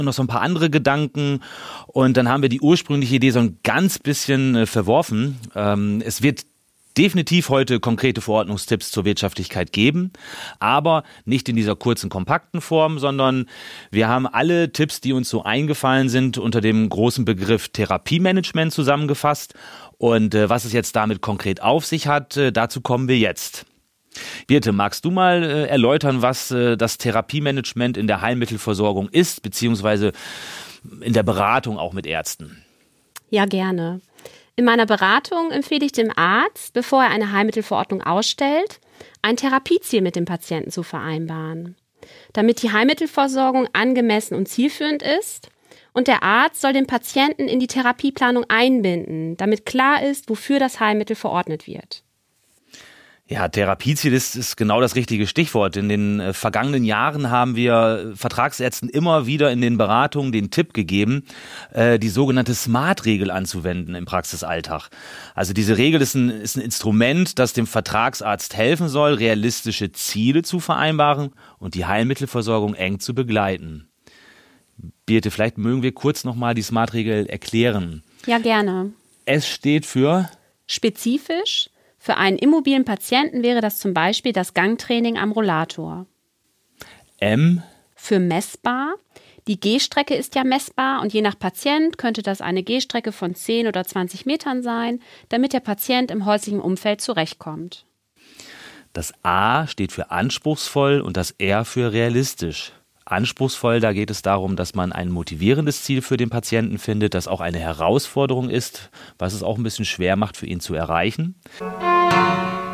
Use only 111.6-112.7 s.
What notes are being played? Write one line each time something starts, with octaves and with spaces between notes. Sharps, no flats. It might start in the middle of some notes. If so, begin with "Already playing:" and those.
Already playing: F#3 A3
F4
F#3